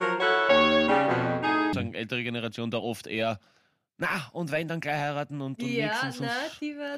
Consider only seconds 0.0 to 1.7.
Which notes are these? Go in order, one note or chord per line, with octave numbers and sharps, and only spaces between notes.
F3 F#3 A#4
E4 F#4 A4 C#5 F#5
D#2 C#5
C#3 G3
F2 B2
A2 D#4 G#4